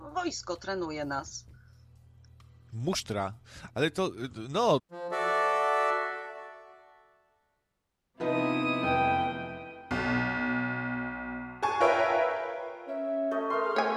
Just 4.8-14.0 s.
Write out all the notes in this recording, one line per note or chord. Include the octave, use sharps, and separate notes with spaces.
F3
F#4 A4 D5 E5
C3 F3 B3 D#4 E4 D#6
F1 B3 G5
B1
G#4 G#5 A5 C#6
F4 A#4 B4 C#5 E5 G5
C#4 E5
A3 D#5
A#4 C6 F6
G#4
A3 C#5 G#5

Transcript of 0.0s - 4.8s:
wojsko trenuje nas. Musztra, ale to, no,